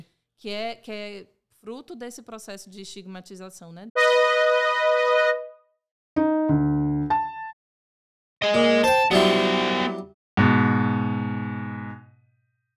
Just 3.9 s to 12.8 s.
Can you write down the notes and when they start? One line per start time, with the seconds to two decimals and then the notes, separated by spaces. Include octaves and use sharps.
3.95 B4 D#5
6.16 D#4
6.49 D2
7.10 A5
8.42 G#4 D#5
8.54 A#2
8.84 C5 G5 A5
9.11 F#3 G3 B3 E4 C5
10.37 G#2 B2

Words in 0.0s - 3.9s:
assim, que é que é fruto desse processo de estigmatização, né?